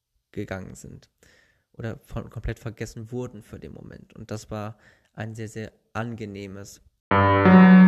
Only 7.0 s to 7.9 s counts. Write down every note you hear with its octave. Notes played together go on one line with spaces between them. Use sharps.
G2
F#3